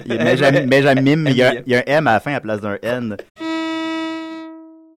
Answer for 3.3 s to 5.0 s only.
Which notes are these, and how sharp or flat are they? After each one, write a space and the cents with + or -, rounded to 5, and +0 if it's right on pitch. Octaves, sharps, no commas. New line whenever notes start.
E4 -35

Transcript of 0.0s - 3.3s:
Il y a Benjamin, Benjamin, il y, a, il y a un M à la fin à la place d'un N.